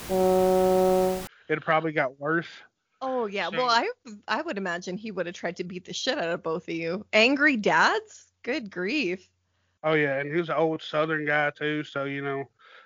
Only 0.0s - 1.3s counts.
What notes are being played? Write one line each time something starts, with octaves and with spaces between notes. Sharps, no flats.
F#3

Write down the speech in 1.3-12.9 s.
It probably got worse. oh yeah. So- Well, I I would imagine he would have tried to beat the shit out of both of you. Angry dads? Good grief. Oh yeah, and he was an old Southern guy too, so you know,